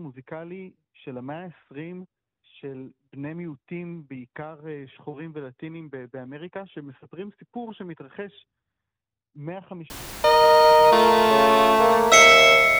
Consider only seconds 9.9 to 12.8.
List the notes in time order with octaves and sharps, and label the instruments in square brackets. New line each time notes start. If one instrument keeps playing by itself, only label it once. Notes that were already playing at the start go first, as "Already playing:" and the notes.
[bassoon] A#4 [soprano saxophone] D#5
[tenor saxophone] A3 [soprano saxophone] F4
[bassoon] C#3
A#3
[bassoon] D#2 [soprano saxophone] E5 [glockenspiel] E6 C7 C#7